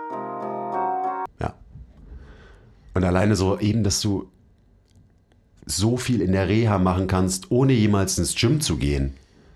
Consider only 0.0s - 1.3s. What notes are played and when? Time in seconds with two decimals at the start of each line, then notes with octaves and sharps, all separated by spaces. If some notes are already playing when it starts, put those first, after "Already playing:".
Already playing: D#4 A#4
0.10 C3 F3 G#3
0.40 C3 F3 G#3
0.72 F#3 C#4 F#4 C5
1.04 F#3 C#4 F#4 C5